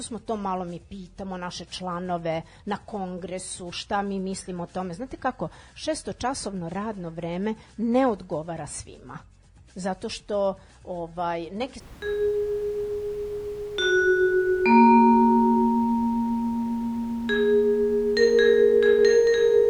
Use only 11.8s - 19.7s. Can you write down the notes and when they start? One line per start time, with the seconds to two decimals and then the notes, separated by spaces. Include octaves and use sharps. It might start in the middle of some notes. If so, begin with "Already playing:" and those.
12.02 G#4
13.78 F#4
14.66 A#3
17.29 G#4
18.17 A#4
18.39 G#4
18.83 G#4
19.05 A#4
19.27 A#4
19.34 G#4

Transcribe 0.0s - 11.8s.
smo to malo mi pitamo naše članove na kongresu, šta mi mislimo o tome. Znate kako, šestočasovno radno vreme ne odgovara svima zato što ovaj neke